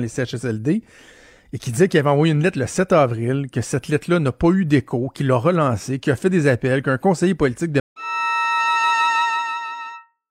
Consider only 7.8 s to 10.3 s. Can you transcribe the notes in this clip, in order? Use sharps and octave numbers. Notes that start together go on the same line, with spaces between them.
A#5 E6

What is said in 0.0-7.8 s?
les CHSLD, et qui disait qu'il avait envoyé une lettre le 7 avril, que cette lettre-là n'a pas eu d'écho, qu'il l'a relancée, qu'il a fait des appels, qu'un conseiller politique de